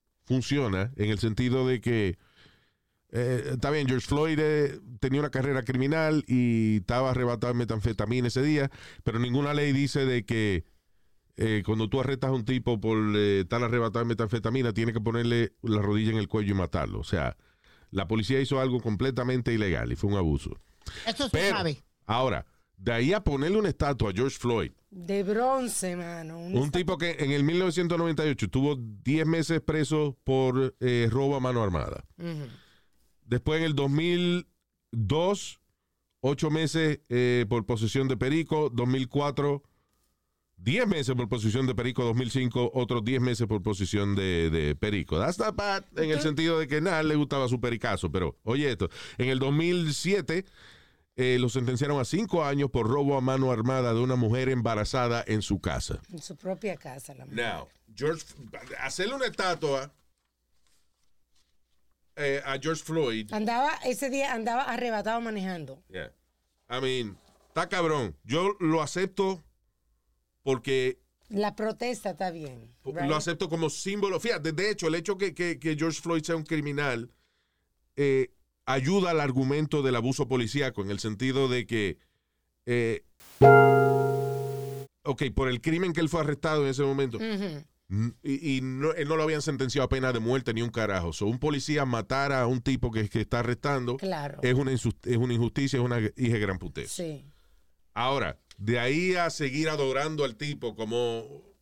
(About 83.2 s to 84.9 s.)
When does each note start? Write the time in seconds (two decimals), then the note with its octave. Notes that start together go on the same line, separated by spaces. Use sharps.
83.41 C3 G#4 A#4 F5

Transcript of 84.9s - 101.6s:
ok, por el crimen que él fue arrestado en ese momento, Y, y no, él no lo habían sentenciado a pena de muerte ni un carajo. So, un policía matar a un tipo que, que está arrestando Claro. es, una es una injusticia, es una hija de gran putez. Sí. Ahora, de ahí a seguir adorando al tipo como